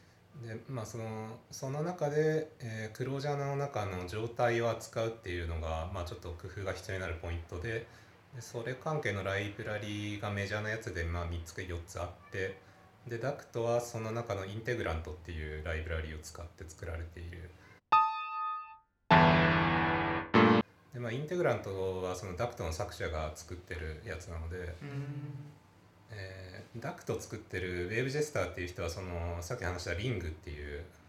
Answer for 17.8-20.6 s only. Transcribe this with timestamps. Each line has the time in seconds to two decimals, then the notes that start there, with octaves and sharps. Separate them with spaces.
17.92 A5 D#6
19.11 G1 E2 E3 E4 A5
20.34 G2 A#2 A3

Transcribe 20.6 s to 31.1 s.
で、まあ、インテグラントはそのダクトの作者が作ってるやつなので、うん。えーダクト作ってるウェブジェスターっていう人はそのさっき話したリングっていう